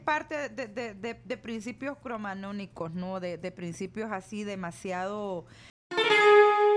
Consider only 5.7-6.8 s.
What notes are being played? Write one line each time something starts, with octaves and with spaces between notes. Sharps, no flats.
F4
A4
A#4
G#4